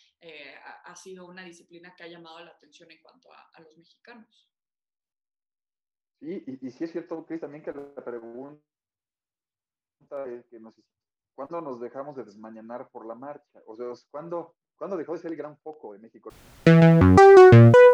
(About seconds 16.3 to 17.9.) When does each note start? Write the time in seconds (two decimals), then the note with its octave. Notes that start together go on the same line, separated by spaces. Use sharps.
16.66 E3
16.82 E3
17.01 F#2
17.17 G4
17.37 F#4
17.52 A#2
17.74 B4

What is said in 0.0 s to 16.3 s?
eh, ha, sido una disciplina que ha llamado la atención en cuanto a, los mexicanos. Sí, y, y sí es cierto, Cris, también que la pregunta que nos ¿cuándo nos dejamos de desmañanar por la marcha? O sea, ¿cuándo ¿Cuándo dejó de ser el gran foco de México?